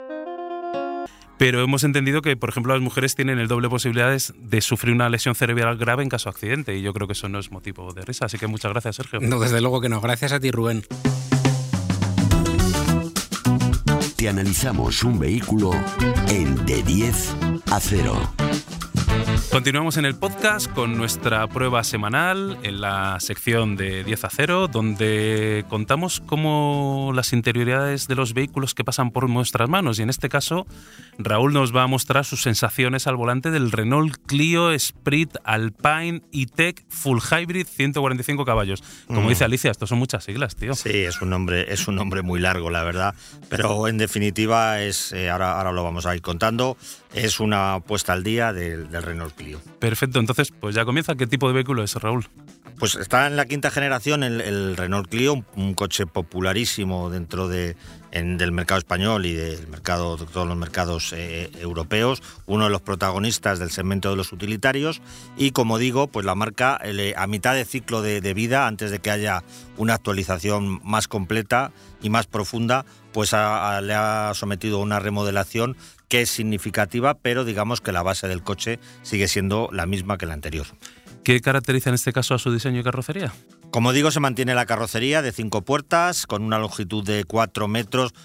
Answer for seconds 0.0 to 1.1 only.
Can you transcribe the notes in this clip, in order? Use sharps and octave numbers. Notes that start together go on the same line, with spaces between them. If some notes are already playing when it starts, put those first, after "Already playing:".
Already playing: C4
D#4
F4
F4
F4
F4
C#4